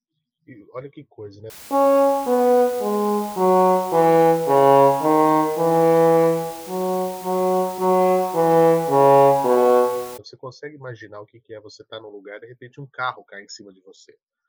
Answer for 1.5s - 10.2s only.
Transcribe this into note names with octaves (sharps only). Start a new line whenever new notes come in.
C#4
B3
G#3
F#3
E3
C#3
D#3
E3
F#3
F#3
F#3
E3
C#3
B2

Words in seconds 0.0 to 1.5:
E olha que coisa, né?